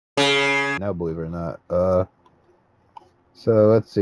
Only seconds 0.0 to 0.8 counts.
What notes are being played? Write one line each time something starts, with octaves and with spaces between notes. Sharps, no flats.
C#3